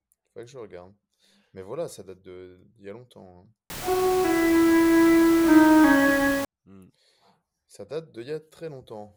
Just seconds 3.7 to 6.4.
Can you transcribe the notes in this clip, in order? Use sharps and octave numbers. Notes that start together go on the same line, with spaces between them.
F#4
E4
D#4
C#4